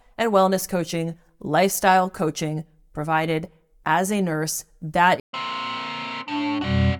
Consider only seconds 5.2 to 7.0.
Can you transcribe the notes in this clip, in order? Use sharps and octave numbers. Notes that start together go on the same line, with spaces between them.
A#3 C4
A2 D4
F2 B2 G3 F#4 D5